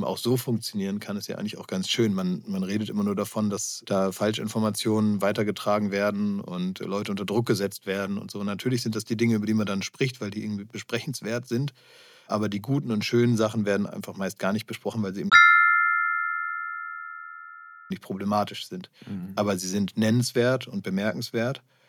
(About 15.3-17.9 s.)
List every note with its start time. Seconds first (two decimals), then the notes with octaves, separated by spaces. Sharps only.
15.32 E6 F6 A6 C7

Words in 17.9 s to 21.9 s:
nicht problematisch sind. Mhm. Aber sie sind nennenswert und bemerkenswert.